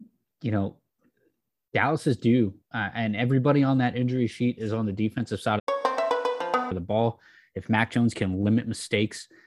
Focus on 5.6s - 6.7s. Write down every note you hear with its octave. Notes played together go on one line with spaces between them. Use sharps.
C#5
C4
E5
B4
B4
F3
B3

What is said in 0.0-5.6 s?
you know, Dallas is due, uh, and everybody on that injury sheet is on the defensive side